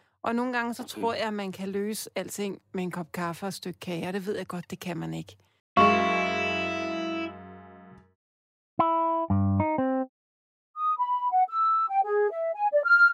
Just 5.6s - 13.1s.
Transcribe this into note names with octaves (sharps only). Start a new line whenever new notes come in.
F#2 G#3 E4 F5 C#6
E4
G2
D#4
C4
D#6
B5
F#5
E6
G5
G#4
E5
G#5
D5
F6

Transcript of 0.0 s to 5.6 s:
og nogle gange så tror jeg, at man kan løse alting med en kop kaffe og et stykke kage, og det ved jeg godt, det kan man ikke.